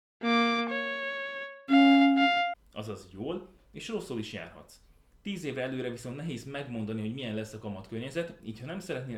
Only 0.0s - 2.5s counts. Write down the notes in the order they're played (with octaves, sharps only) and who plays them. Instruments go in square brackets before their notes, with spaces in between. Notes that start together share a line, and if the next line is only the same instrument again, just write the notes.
[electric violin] A#3 D6
C#5
[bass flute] C#4 [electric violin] F5
[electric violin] F5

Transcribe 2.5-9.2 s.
Azaz jól és rosszul is járhatsz. Tíz éve előre viszont nehéz megmondani, hogy milyen lesz a kamatkörnyezet, így ha nem szeretnél